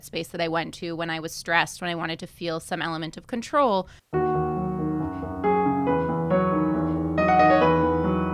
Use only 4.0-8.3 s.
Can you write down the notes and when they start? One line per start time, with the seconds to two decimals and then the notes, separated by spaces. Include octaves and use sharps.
4.13 D#2 F#4
4.35 D#2
4.56 F#3
4.78 D#3
5.00 F#2
5.22 F#2
5.44 F#3 G#4
5.66 C#3
5.87 E2 B4
6.08 E2
6.30 F#3 C#5
6.52 D#3
6.74 E2
6.96 E2
7.18 F#3 D#5
7.28 F#5
7.39 D#3 D#5
7.50 C#5
7.60 E2 B4
7.82 E2
8.04 F#3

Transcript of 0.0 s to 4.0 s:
space that I went to when I was stressed, when I wanted to feel some element of control,